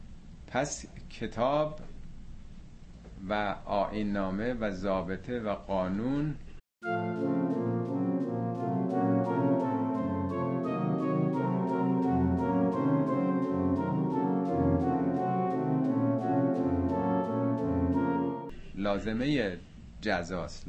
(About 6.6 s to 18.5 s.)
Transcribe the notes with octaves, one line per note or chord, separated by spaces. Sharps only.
A2 F3 A3 F5
C#3 F3 A3 C4
A#2 F3 A#3
C#3 F#3 C4
A#2 F3 A#3
C3 F#3 A3 F4
A#2 F#3 A#3 C#4 F#4
C3 F3 A3 C#4 A#4
A2 A3 C4 A4
F#2 C#3 A3 C5
C3 F3 A3 C#5
C3 D#3 F#3 A#3 D#5
C3 D#3 F#3 C#5
C3 F#3 A3 C4 A#4
C3 F#3 C4 A#4
F2 C3 F#3 A3 F#4
A2 F#3 A#3 C#4 A#4
C3 D#3 A3 C#4 C5
C#3 F#3 C4 C5
F#2 C#3 F#3 A3 C4
C3 D#3 F#3 A#4
C#3 F#3 A#3 A4
F2 C3 D#3 A#3 C#4 F4
C#3 F3 A3 C4 F#4
C3 F#3 C4 F#4
C3 D#3 A3 C4
A#2 A3 C#4
C3 F3 A3 C#4 F#4
F2 C#3 F3 A3 C4
A2 F#3 A#3 C#4 A4
A#2 A3 C#4
F2 C#3 A3 C4
C#3 F3 A#3 A#4